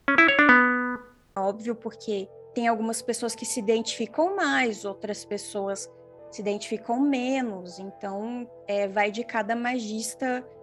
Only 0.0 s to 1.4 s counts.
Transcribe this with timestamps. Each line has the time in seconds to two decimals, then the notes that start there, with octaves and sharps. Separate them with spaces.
0.08 C#4
0.18 E4
0.28 C#5
0.39 D4
0.49 B3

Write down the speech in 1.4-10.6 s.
Óbvio, porque tem algumas pessoas que se identificam mais, outras pessoas se identificam menos. Então, é, vai de cada magista